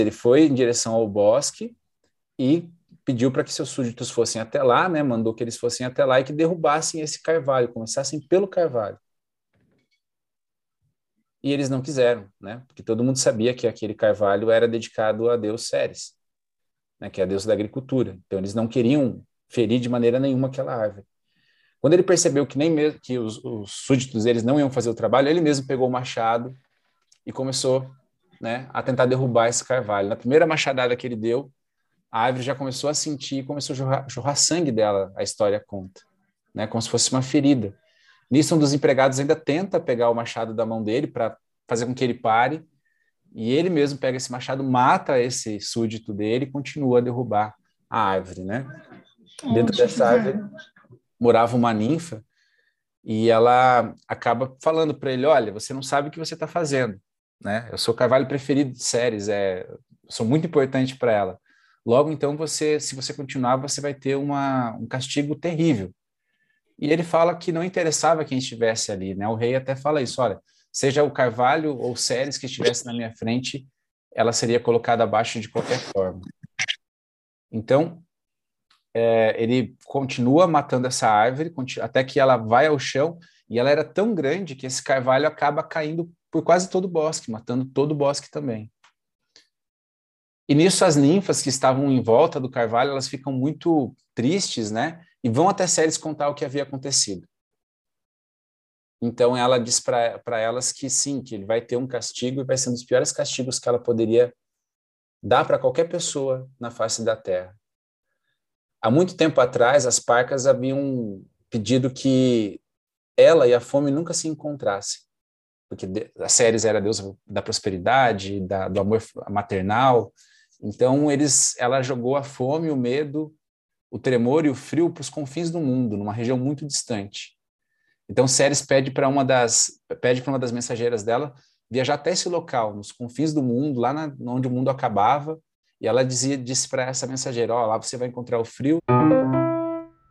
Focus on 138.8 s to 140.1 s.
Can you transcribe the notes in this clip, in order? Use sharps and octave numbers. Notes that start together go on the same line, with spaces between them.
B2
D#3
C4
C3
E4